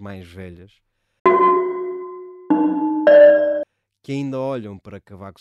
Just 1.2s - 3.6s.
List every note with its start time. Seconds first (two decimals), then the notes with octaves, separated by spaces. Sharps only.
1.26 F#4
2.50 D#4
3.07 D5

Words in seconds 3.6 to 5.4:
que ainda olham para Cavaco